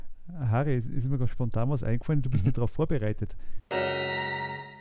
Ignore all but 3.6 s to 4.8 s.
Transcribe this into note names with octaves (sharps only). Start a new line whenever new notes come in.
C#2 F#2 A#5 B6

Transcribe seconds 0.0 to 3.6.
Harry, ist mir ganz spontan was eingefallen, du bist mhm. nicht darauf vorbereitet.